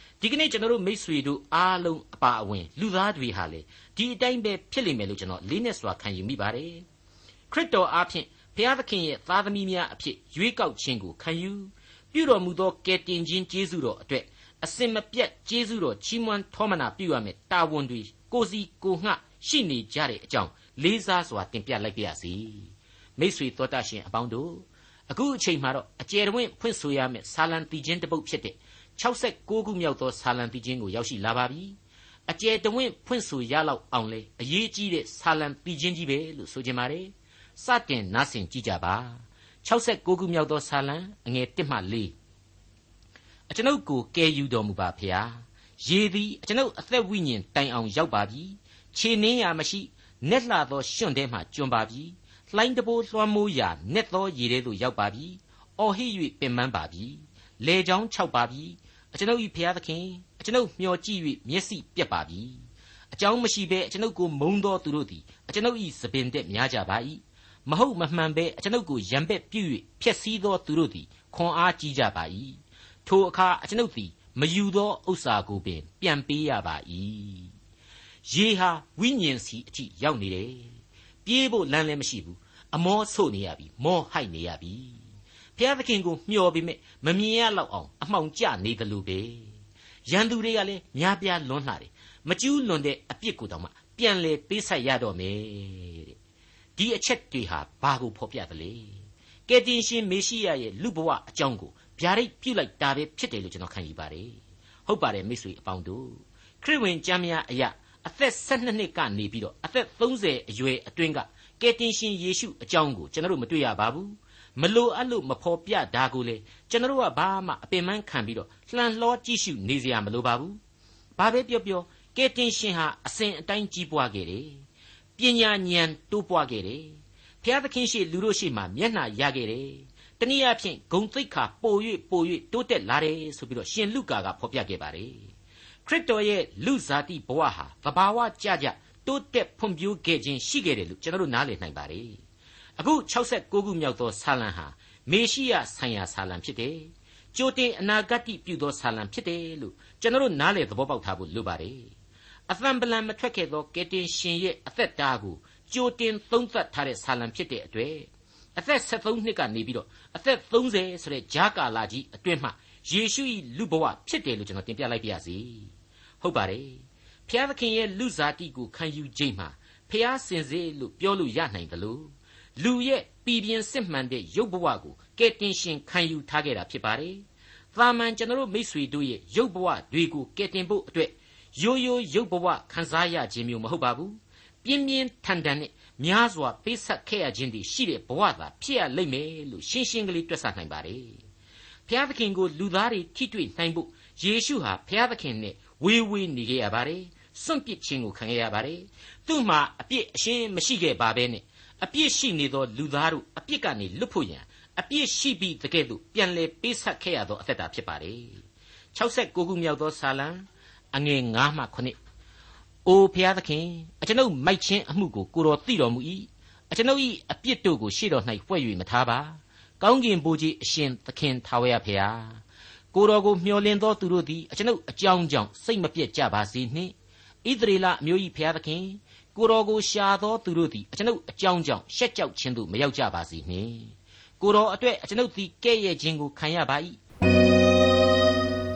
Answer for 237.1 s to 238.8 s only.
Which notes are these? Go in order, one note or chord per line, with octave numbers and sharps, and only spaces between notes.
F#2 B3 C4 F#4 D#5 D#6 D#7